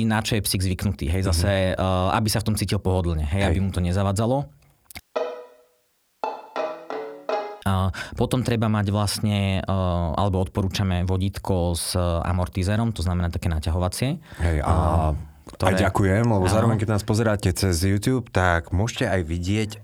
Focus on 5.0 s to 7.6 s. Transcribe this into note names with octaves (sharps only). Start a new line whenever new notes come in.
B4 D#5
A5
E3 G#4 D#5
D3 F#3
G#4 A4 D#5